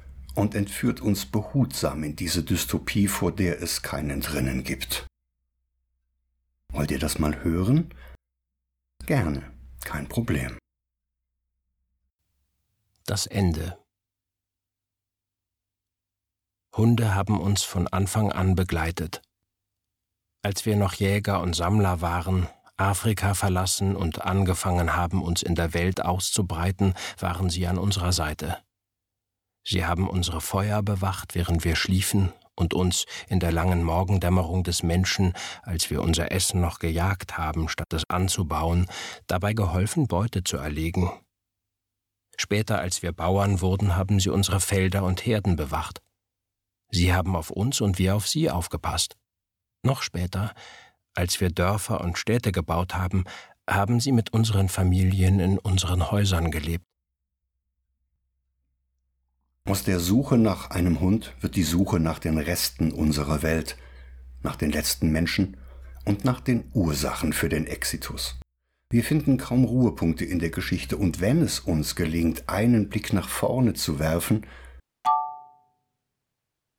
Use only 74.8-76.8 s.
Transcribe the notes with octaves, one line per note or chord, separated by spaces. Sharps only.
F#5 A5 D6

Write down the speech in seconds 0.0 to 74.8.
und entführt uns behutsam in diese Dystopie, vor der es keinen drinnen gibt. Wollt ihr das mal hören? Gerne, kein Problem. Das Ende. Hunde haben uns von Anfang an begleitet. Als wir noch Jäger und Sammler waren, Afrika verlassen und angefangen haben, uns in der Welt auszubreiten, waren sie an unserer Seite. Sie haben unsere Feuer bewacht, während wir schliefen, und uns in der langen Morgendämmerung des Menschen, als wir unser Essen noch gejagt haben, statt es anzubauen, dabei geholfen, Beute zu erlegen. Später, als wir Bauern wurden, haben sie unsere Felder und Herden bewacht. Sie haben auf uns und wir auf sie aufgepasst. Noch später, als wir Dörfer und Städte gebaut haben, haben sie mit unseren Familien in unseren Häusern gelebt. Aus der Suche nach einem Hund wird die Suche nach den Resten unserer Welt, nach den letzten Menschen und nach den Ursachen für den Exitus. Wir finden kaum Ruhepunkte in der Geschichte und wenn es uns gelingt, einen Blick nach vorne zu werfen,